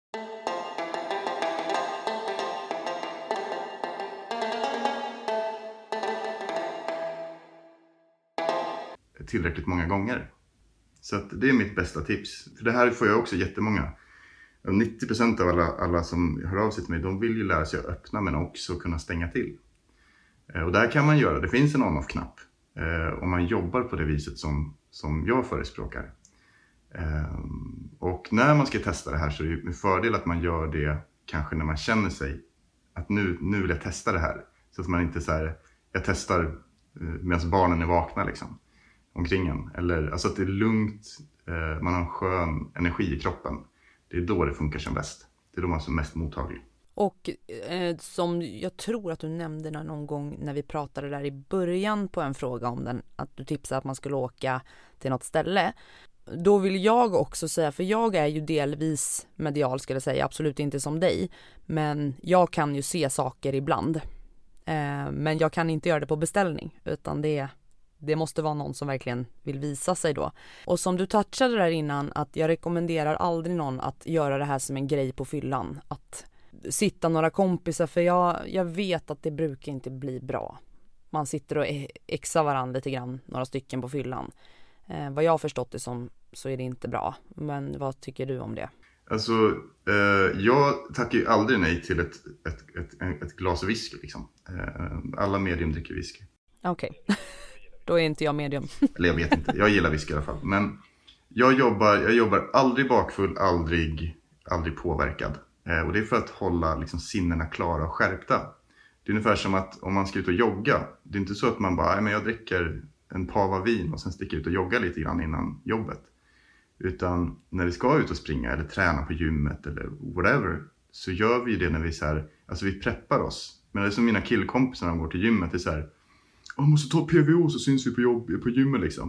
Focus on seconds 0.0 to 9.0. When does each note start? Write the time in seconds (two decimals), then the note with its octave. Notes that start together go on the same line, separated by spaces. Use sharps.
0.14 A3
0.47 F3
0.78 E3
0.94 F3
1.11 G3
1.27 F3
1.42 E3
1.59 E3
1.69 G3
1.74 F3
2.07 A3
2.28 G3
2.39 F3
2.71 E3
2.86 F3
3.03 E3
3.31 A3
3.36 G3
3.52 F3
3.84 F3
4.00 G3
4.31 A#3
4.42 A3
4.52 A#3
4.64 C#4
4.74 A#3
4.85 C#4
5.28 A3
5.92 A3
6.03 G3
6.08 A3
6.24 A3
6.41 G3
6.49 E3
6.56 F3
6.88 E3
8.38 E3
8.49 F3